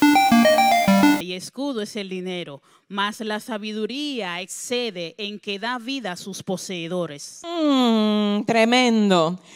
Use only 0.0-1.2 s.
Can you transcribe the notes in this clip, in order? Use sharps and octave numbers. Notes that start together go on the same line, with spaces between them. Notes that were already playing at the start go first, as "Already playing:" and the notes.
D4
G5
A#3
D#5
G5
F5
G3
D4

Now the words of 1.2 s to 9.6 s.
y escudo es el dinero, mas la sabiduría excede en que da vida a sus poseedores. Mm, tremendo.